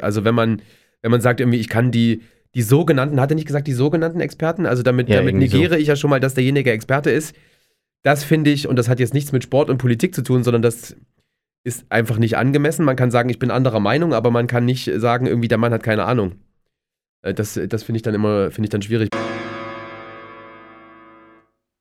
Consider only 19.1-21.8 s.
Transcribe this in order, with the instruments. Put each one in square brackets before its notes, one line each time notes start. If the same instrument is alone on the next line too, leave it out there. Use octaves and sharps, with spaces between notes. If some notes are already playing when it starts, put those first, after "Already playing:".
[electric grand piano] G#1 A2 B3 F4 C#5